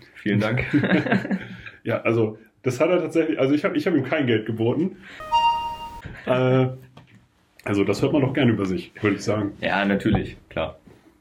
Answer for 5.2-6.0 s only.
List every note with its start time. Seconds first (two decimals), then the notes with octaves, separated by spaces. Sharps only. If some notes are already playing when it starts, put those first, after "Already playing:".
Already playing: D#5
5.32 A#5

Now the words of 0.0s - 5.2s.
Vielen Dank. ja, also das hat er tatsächlich, also ich habe ich hab ihm kein Geld geboten.